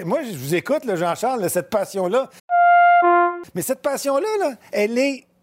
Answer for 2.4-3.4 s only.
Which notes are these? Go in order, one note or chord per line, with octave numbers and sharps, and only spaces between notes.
F5
F4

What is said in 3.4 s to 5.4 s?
Mais cette passion-là, là, elle est